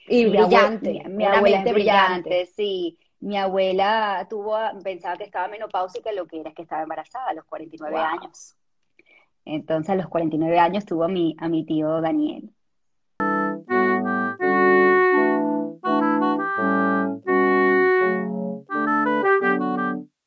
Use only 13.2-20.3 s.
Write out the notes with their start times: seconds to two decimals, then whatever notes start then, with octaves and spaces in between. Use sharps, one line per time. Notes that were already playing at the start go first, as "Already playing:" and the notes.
Already playing: E3 G3 D4 A4
13.69 A2 G3 B3 F#4
14.05 G4
14.41 D3 G3 C#4 F#4
15.12 E3 A3 D4
15.83 E3 A3 D4 F#4
16.01 E4
16.20 F#4
16.38 G4
16.55 A2 G3 C#4
17.26 B2 G3 C#4 F#4
17.99 C#3 F#3 A3
18.69 D3 A3 D4 G4
18.87 A4
19.06 B4
19.23 G4
19.41 D3 F#3 B3 D4 G4
19.59 F#4
19.77 G4